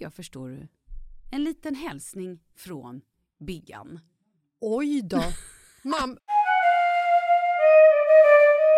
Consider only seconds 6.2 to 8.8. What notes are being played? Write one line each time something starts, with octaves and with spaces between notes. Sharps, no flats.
G#5
F#5
F5
F5
D#5
D5
D#5
D5
D5
D#5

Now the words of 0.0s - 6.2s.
jag, förstår du, en liten hälsning från Biggan. Oj då. Mam